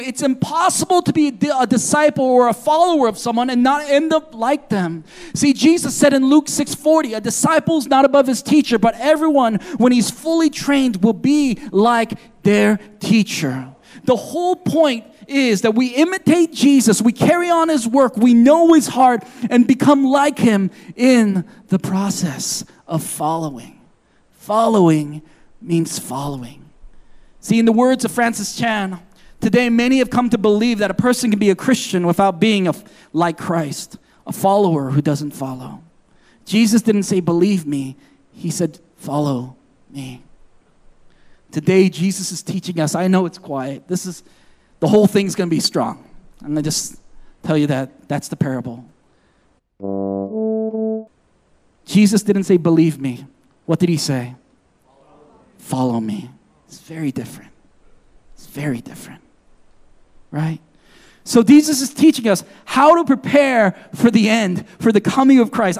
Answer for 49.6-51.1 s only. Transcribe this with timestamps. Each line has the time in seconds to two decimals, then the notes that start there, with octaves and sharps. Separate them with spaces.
49.82 G2
50.30 A3
50.72 A3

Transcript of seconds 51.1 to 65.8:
Jesus didn't say, Believe me. What did he say? Follow me. It's very different. It's very different. Right? So Jesus is teaching us how to prepare for the end, for the coming of Christ.